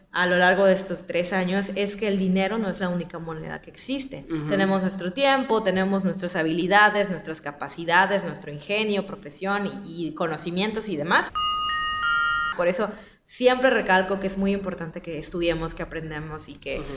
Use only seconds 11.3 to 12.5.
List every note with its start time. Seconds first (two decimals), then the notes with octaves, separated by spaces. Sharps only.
11.35 D#6
11.69 A#6
12.03 F6